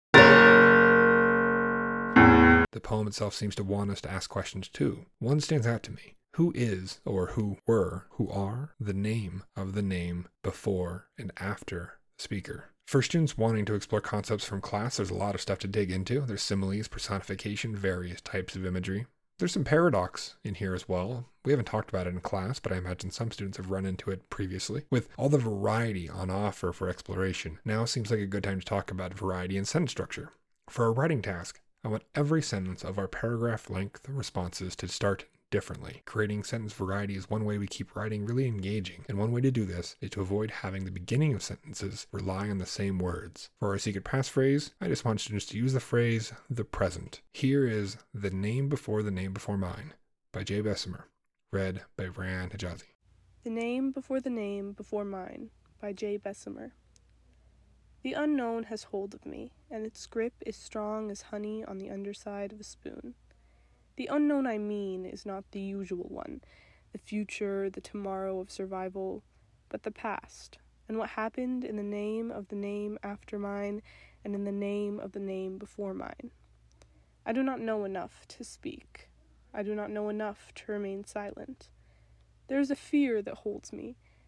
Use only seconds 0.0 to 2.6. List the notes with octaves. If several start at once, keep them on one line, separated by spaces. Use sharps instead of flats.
F#1 A#4 C#5 A6
E2 A2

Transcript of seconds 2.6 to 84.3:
The poem itself seems to want us to ask questions too. One stands out to me. Who is, or who were, who are, the name of the name before and after speaker? For students wanting to explore concepts from class, there's a lot of stuff to dig into. There's similes, personification, various types of imagery. There's some paradox in here as well. We haven't talked about it in class, but I imagine some students have run into it previously. With all the variety on offer for exploration, now seems like a good time to talk about variety in sentence structure. For our writing task, I want every sentence of our paragraph length responses to start differently. Creating sentence variety is one way we keep writing really engaging, and one way to do this is to avoid having the beginning of sentences rely on the same words. For our secret passphrase, I just want students to use the phrase the present. Here is the name before the name before mine by Jay Besemer, read by Rayann Hijazi. The name before the name before mine by Jay Besemer. The unknown has hold of me, and its grip is strong as honey on the underside of a spoon. The unknown I mean is not the usual one, the future, the tomorrow of survival, but the past, and what happened in the name of the name after mine, and in the name of the name before mine. I do not know enough to speak. I do not know enough to remain silent. There is a fear that holds me,